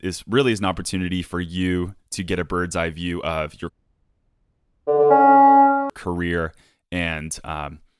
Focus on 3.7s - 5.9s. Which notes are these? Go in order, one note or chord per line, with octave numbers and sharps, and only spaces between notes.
D3
D3
C#4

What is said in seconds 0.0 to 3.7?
Is really is an opportunity for you to get a bird's eye view of your